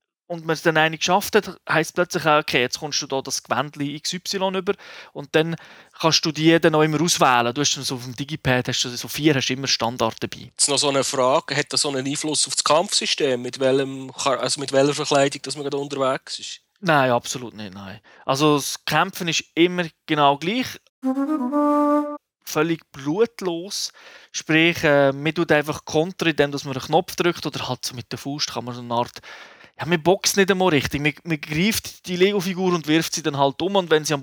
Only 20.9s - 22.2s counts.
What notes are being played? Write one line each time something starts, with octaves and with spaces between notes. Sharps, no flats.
C4
C#4
D#4
B3
D4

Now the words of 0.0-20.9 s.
und man es dann eine geschafft hat, heisst plötzlich auch, okay, jetzt kommst du da das Gewändchen XY über und dann kannst du die dann auch immer auswählen. Du hast dann so auf dem Digipad hast du so vier, hast immer Standard dabei. Jetzt noch so eine Frage, hat das so einen Einfluss auf das Kampfsystem, mit, welchem, also mit welcher Verkleidung dass man gerade unterwegs ist? Nein, absolut nicht, nein. Also das Kämpfen ist immer genau gleich,